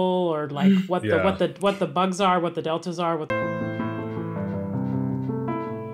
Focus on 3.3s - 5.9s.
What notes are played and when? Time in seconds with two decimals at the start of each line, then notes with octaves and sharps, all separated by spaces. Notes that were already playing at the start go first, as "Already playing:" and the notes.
Already playing: A2 C5
3.42 E3
3.61 A2
3.79 A2
3.98 A3
4.17 E3
4.36 G2
4.54 G2
4.73 C3
4.92 C3
5.10 C3
5.29 A3
5.48 A3 E4
5.66 A2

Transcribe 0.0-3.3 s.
or like what the what the what the bugs are, what the deltas are, what